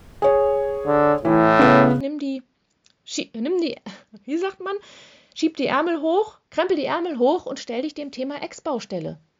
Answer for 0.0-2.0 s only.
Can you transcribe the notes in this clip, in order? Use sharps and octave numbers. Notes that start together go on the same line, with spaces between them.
G#4 C#5
D3
A2 E3
C#3 B3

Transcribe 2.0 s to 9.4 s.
Nimm die, nimm die, wie sagt man? Schieb die Ärmel hoch, krempel die Ärmel hoch und stell dich dem Thema Ex-Baustelle.